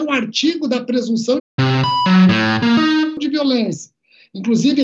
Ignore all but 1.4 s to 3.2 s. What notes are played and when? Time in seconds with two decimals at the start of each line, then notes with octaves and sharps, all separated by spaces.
1.59 C3
1.84 B5
2.06 F#3
2.29 A2
2.62 A#3
2.77 D#4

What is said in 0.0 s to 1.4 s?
o artigo da presunção